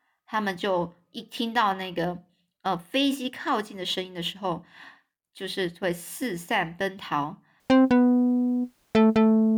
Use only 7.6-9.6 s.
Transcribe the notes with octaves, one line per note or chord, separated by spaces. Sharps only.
C4
B3
A3
A3